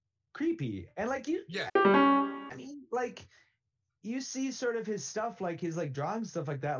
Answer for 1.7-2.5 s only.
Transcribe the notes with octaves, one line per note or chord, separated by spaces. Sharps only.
G4
G3
C#4